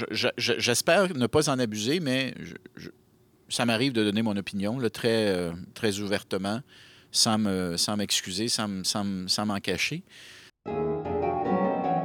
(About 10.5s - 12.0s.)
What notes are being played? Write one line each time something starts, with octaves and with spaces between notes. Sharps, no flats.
D#2 G#4 E5
F2 C3 D4 G#4
F#4 F5 G5 G#5
F#3 G3 B3 C#4 A#4 B4
B3 C4 D#5
E3 C4 C#4 C#5 F#5 G5